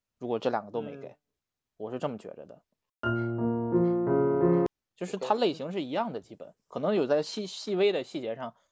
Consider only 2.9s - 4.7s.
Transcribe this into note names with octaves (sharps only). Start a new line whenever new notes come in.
A#2 F6
A#3
F3
C#3
F3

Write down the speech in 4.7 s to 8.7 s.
就是它类型是一样的，基本可能有在细细微的细节上